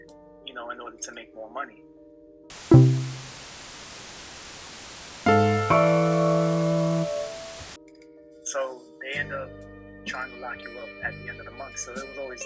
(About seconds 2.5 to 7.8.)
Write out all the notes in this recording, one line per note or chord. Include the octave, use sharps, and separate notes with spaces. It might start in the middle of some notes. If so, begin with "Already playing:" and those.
C3 E4
G#2 A4 F5
E3 D5 E5 C#6 E6